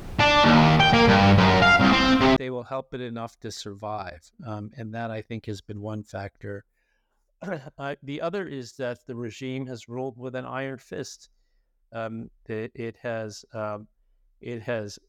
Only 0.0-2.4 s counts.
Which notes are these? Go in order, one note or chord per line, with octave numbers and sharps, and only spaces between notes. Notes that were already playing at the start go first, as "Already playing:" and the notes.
D4
D#2
G5
A#3
G2
F#2
F5
C2
C4
C3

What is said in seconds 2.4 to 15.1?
they will help it enough to survive. Um, and that, I think, has been one factor. uh, the other is that the regime has ruled with an iron fist. Um, it, it, has um, it has